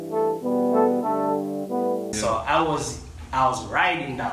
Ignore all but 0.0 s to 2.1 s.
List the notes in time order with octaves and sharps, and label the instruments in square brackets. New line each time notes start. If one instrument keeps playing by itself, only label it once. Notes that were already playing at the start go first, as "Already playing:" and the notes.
Already playing: [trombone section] G2 E3
A3 A4
E2 B2 G3 B3
A3 A4
G2 D3 G3 A3 A4
A2 G3 B3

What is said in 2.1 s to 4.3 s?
So I was I was riding that.